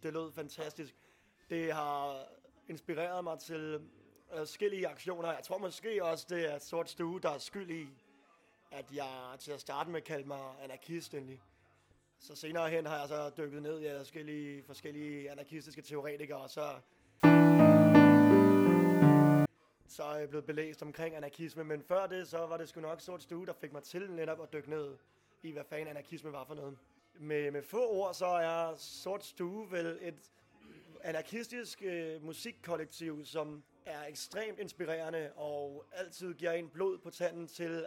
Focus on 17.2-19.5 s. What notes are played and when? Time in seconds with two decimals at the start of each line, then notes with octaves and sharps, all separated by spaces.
17.23 E3 D4
17.59 A2 D#4
17.94 B3 D4
18.31 G3
18.66 F3
19.02 D3